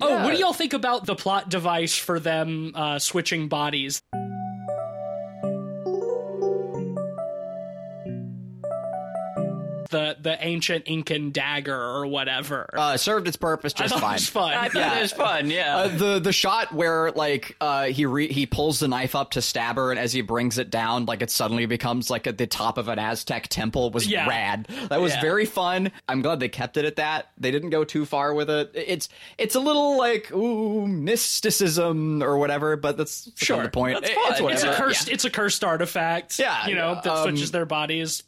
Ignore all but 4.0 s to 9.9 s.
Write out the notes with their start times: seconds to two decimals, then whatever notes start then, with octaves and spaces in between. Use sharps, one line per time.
4.13 A#2 G3 F#5
4.68 D5
4.78 E5
5.43 C#3 G3 D5
5.86 F#4
5.94 G4
6.01 A#4
6.09 B4
6.42 G4
6.74 C#3 F#3 A#4
6.97 D5
7.18 E5
8.06 B2 F#3
8.64 D5
8.71 E5
8.84 E5
8.93 F#5
9.15 E5
9.36 C#3 E3 G3 D5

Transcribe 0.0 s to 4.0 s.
Oh, what do y'all think about the plot device for them uh, switching bodies?